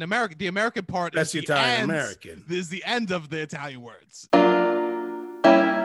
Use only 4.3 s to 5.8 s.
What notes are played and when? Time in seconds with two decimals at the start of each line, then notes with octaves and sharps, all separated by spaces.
4.33 F#3 A#3 D4 F4
5.44 G3 A#3 C#4 E4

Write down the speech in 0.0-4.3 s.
American. The American part that's is the Italian American. Is the end of the Italian words.